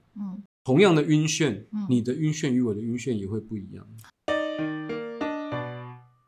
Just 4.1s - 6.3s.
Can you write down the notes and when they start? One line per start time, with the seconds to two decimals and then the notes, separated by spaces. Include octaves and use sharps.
4.28 D#4 D5
4.58 D#3
4.89 A#3
5.21 D4 D#5
5.52 B2 D5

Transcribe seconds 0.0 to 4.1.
嗯。同样的晕眩，嗯、你的晕眩与我的晕眩也会不一样。